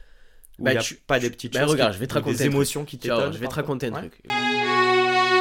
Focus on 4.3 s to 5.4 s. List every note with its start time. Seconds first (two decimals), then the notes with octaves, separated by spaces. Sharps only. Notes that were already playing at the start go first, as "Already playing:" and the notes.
Already playing: B2 G#4
4.64 F#4
5.09 F#4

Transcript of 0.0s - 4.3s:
Bah, tu- pas des petites bah, choses regarde, qui- je vais te raconter des émotions qui t'étonnent je vais te raconter un Ouais. truc.